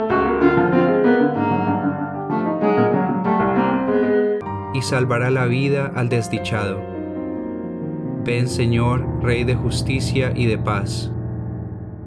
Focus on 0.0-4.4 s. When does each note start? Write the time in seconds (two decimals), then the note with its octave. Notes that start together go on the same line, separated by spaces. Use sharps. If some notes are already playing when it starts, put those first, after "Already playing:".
Already playing: A3
0.10 C#2 F#4
0.26 A#3
0.41 D3 F4
0.57 F3
0.72 C4 F4
0.88 G#3
1.04 A#3 B3
1.20 D3
1.35 G#2 A#3
1.51 F#3
1.67 G2
1.83 D3
1.98 D4
2.14 G4
2.30 F3 A3
2.46 D#4
2.62 F#3 G#3
2.77 A#2
2.94 F#3
3.09 F#3
3.25 G3 A3
3.40 C2
3.56 A#3 C4
3.72 C4
3.88 G#3 B3
4.03 G#3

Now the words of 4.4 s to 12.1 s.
y salvará la vida al desdichado. Ven Señor, Rey de justicia y de paz.